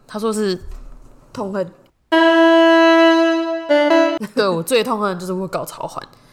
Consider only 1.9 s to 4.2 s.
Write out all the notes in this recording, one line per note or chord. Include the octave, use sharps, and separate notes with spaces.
E4
D4
E4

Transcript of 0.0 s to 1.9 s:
他说是痛恨，